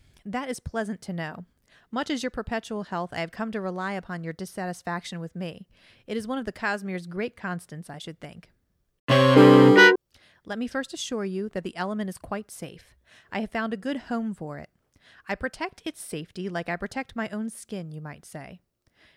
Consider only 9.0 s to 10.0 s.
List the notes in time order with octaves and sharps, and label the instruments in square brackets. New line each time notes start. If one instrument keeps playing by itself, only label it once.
[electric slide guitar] C3 C4 [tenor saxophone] C#5
[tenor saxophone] G3 [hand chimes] D4 A4 B4
[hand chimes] F#4 [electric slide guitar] A#4 [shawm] B4